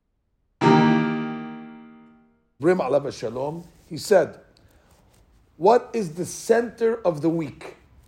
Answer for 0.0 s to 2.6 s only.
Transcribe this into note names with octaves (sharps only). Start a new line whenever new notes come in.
D#3 E3 A#3 G4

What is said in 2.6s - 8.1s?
Brim Alav Shalom. He said, What is the center of the week?